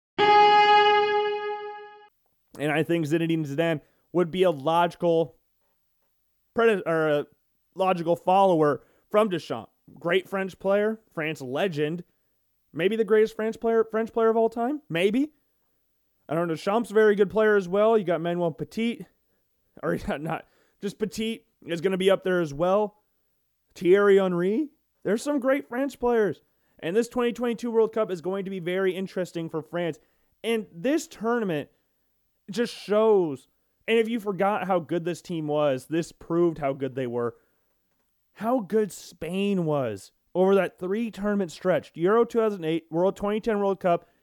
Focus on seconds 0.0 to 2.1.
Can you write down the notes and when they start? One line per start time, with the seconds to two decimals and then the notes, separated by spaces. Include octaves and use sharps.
0.18 G#4